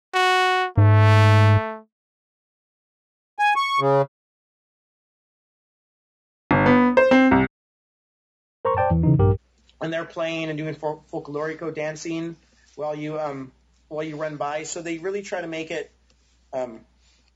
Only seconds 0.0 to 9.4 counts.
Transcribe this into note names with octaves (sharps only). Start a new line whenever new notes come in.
F#4
G#2 A3
G#5
C#6
C#3
G1
B3
C5
C4
C2
A#4 C5 A#5 C6 C#6
C5 D5 G5 A5
E2 E3
C#3 E3 D#4
A#1 G2 G4 A#4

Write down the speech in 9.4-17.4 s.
and they're playing and doing fol- folklorico dancing while you um while you run by. So they really try to make it um